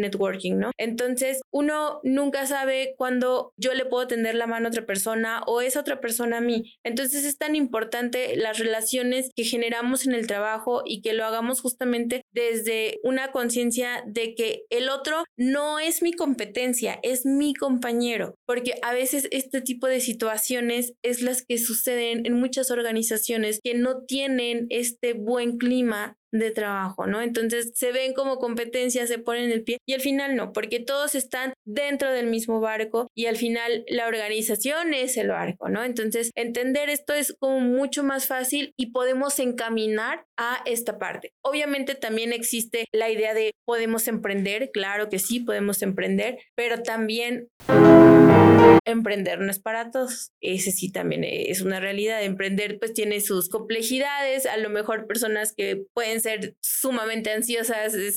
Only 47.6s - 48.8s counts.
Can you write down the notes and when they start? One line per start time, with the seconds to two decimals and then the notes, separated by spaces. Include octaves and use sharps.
47.69 C3 E3 G#3 C4
47.84 E4
47.99 C3 E3 G#3
48.28 G#2 E3 G3 A#3
48.58 E3 G3 A#3 A#4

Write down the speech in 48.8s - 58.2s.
emprender no es para todos. Ese sí también es una realidad. Emprender pues tiene sus complejidades, a lo mejor personas que pueden ser sumamente ansiosas,